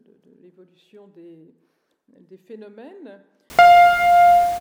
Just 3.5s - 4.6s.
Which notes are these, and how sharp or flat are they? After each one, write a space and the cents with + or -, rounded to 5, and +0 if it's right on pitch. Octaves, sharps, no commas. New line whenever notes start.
F5 +5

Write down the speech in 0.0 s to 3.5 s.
l'évolution des, phénomènes